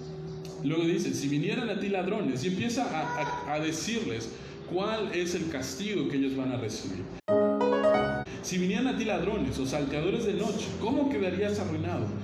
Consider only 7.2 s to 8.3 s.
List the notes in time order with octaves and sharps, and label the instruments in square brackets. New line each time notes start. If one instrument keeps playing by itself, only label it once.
[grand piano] G#2 G#3 C#4 [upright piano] D#5
[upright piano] B4
C#5
D#5
[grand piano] C#2 B2 B3 D#4 [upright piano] F#5